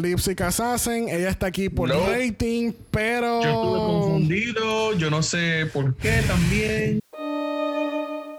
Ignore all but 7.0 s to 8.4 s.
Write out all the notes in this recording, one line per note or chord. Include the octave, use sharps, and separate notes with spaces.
D4 D#5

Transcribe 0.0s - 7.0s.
Lip Sync Assassin. Ella está aquí por No. rating, pero... Yo estuve confundido, yo no sé por qué también.